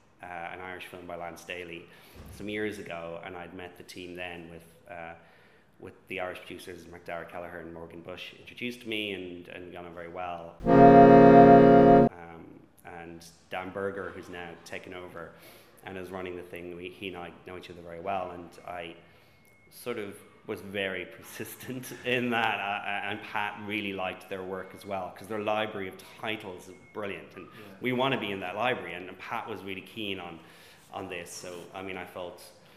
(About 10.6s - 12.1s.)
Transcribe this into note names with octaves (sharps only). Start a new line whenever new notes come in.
C#3 F3 A#3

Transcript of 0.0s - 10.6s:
uh, an Irish film by Lance Daly, some years ago, and I'd met the team then with. Uh, with the Irish producers Macdara Kelleher and Morgan Bushe introduced me and, and got on very well.